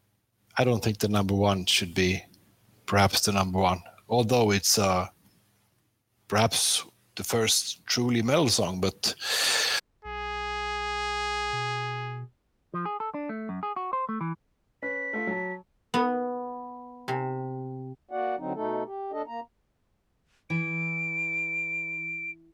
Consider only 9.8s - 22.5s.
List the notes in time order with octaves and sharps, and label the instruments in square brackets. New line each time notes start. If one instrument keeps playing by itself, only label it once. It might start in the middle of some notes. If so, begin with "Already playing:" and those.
[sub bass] B1 [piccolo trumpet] G#4
[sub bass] B2
[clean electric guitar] F3
G#4
A4
D4
A3
F#2
G#4
F#4
C5
A3
E3
[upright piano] C#4 B4 [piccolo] B6
[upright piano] A3 F4
F#3 A5
[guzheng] B3
C3
[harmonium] A#3 F#4 D5 F#5
D3 F#3 C4 D#4
B2 A3 D#4 A4
G4
D2 D4 A4 D#5
A#3 A#5
[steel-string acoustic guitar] E3 [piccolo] D7